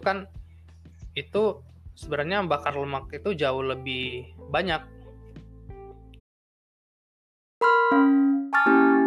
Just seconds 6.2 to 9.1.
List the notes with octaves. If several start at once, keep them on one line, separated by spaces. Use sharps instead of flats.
A#4 B5 C6 F6
C#4 F5
G#5 A5 C#6 D6 F6 A6
A#3 C#4 E4 G4 G#5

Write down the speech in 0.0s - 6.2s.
kan itu sebenarnya bakar lemak itu jauh lebih banyak.